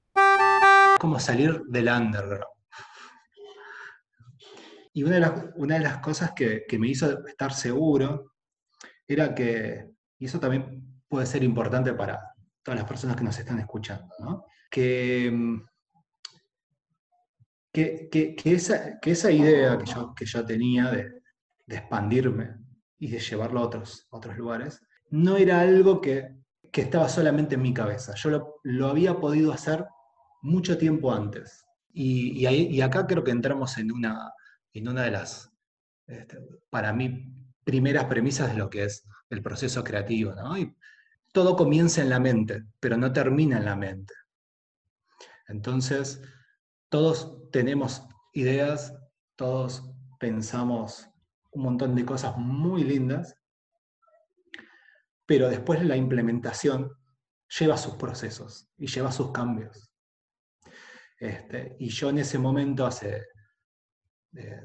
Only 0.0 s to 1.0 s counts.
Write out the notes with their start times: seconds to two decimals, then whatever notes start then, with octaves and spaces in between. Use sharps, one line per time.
0.16 G4 G5
0.39 G4 A5
0.62 G4 G5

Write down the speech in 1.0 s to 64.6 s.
como salir del underground. Y una de las, cosas que, me hizo estar seguro era que, y eso también puede ser importante para todas las personas que nos están escuchando, que mm, que, esa, esa, idea que yo, que yo tenía de, expandirme y de llevarlo a otros, otros lugares, no era algo que, estaba solamente en mi cabeza. Yo lo, había podido hacer mucho tiempo antes. Y, y, acá creo que entramos en una, en una de las, este, para mí, primeras premisas de lo que es el proceso creativo. todo comienza en la mente, pero no termina en la mente. Entonces, todos tenemos ideas, todos pensamos un montón de cosas muy lindas, pero después la implementación lleva sus procesos y lleva sus cambios. Este, y yo en ese momento, hace eh,